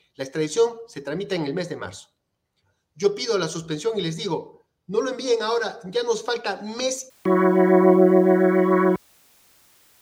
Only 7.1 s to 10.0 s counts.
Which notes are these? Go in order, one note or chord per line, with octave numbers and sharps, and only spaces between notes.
F#3 E4 F#4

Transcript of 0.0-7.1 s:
La extradición se tramita en el mes de marzo. Yo pido la suspensión y les digo, no lo envíen ahora, ya nos falta mes